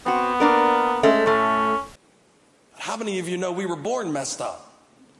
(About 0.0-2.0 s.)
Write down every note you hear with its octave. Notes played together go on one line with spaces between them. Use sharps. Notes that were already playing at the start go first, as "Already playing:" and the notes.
B3 C4 F#4
A#3 D4 A#4
G#3 A3 C#4
A2 A3 C#4